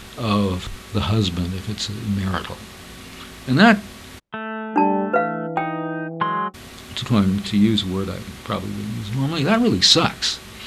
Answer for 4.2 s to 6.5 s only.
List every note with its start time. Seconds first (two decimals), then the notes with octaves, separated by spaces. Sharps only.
4.34 A3
4.76 G3 D4 A5
5.13 E3 B4 F5
5.57 D#4 G5
6.21 F#3 G#3 C6